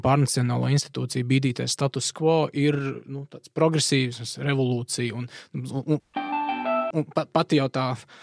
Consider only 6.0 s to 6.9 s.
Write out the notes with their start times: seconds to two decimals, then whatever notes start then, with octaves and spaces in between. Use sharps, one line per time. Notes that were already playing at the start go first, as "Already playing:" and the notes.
6.16 D4 G5
6.32 A5
6.49 B2 G5
6.65 E5